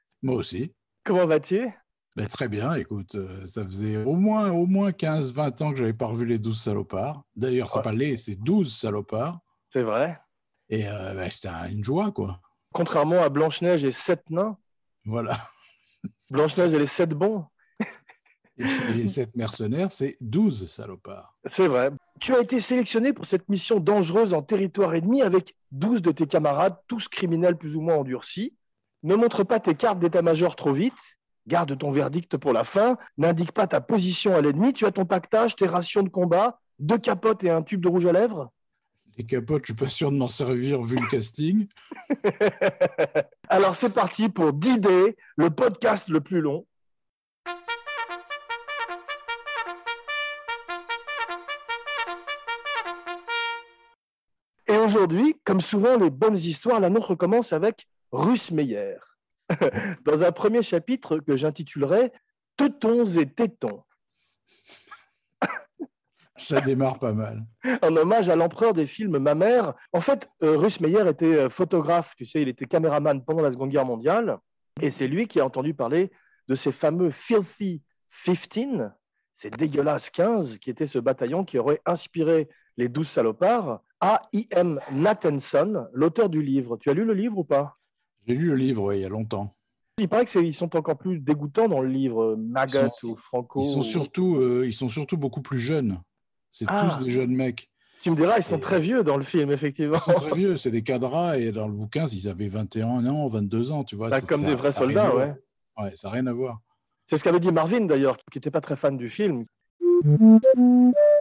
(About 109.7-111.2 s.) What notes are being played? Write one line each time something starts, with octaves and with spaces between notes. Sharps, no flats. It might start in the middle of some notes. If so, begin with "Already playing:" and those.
F4
D3
A3
C5
B3
D5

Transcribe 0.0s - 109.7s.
Moi aussi. Comment vas-tu? Ben, très bien, écoute, euh, ça faisait au moins, au moins 15-20 ans que j'avais pas revu les 12 salopards. D'ailleurs, c'est Ouais. pas les, c'est 12 salopards. C'est vrai. Et euh, ben, c'était un- une joie, quoi. Contrairement à Blanche-Neige et Sept Nains, Voilà. Blanche-Neige et les Sept Bons. Et 7 mercenaires, c'est 12 salopards. C'est vrai. Tu as été sélectionné pour cette mission dangereuse en territoire ennemi avec 12 de tes camarades, tous criminels plus ou moins endurcis. Ne montre pas tes cartes d'état-major trop vite. Garde ton verdict pour la fin. N'indique pas ta position à l'ennemi. Tu as ton pactage, tes rations de combat, deux capotes et un tube de rouge à lèvres. Les capotes, je suis pas sûr de m'en servir vu le casting. Alors c'est parti pour D-Day, le podcast le plus long. Aujourd'hui, comme souvent les bonnes histoires, la nôtre commence avec Russ Meyer. Dans un premier chapitre que j'intitulerai Teutons et tétons, Ça démarre pas mal. en hommage à l'empereur des films Ma mère. En fait, euh, Russ Meyer était euh, photographe, tu sais, il était caméraman pendant la Seconde Guerre mondiale, et c'est lui qui a entendu parler de ces fameux Filthy 15, ces dégueulasses 15, qui était ce bataillon qui aurait inspiré les 12 salopards, à I.M. Nathanson, l'auteur du livre. Tu as lu le livre ou pas? J'ai lu le livre ouais, il y a longtemps. Il paraît qu'ils sont encore plus dégoûtants dans le livre, euh, sont- ou Franco. Ils sont ou- surtout, euh, ils sont surtout beaucoup plus jeunes. C'est Ah. tous des jeunes mecs. Tu me diras, ils sont Et- très vieux dans le film, effectivement. Ils sont très vieux, c'est des cadras et dans le bouquin, ils avaient 21 ans, 22 ans, tu vois. Bah, comme des vrais soldats, ouais. Ouais, ça n'a rien à voir. C'est ce qu'avait dit Marvin d'ailleurs, qui n'était pas très fan du film.